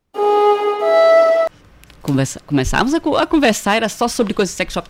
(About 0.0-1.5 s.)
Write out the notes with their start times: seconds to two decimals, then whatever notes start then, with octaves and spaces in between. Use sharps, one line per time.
0.17 G#4
0.83 E5